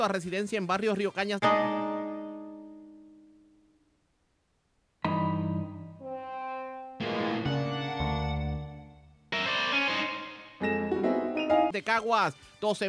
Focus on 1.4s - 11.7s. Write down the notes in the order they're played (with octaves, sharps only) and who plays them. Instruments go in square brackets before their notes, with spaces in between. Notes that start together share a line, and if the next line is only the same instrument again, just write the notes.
[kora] G#3 D4 D#4 D#5
[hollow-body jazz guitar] G2 E3 D#4 B5
[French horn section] C4
[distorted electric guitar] A2 A#3 [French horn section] E3 G#3
[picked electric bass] C#3 [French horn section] A#3 D4 [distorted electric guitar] F#5
[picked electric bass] D2
[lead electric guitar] A#4 E5
C5 D5
C#4
D#4 C5
[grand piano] F2 G#3 A4 A#6 E7
G3 F#4
B3 C4 D#4 F#4 G#4 E5
D#4 D#7 F7
D#4 E4 D#5 F5 G#5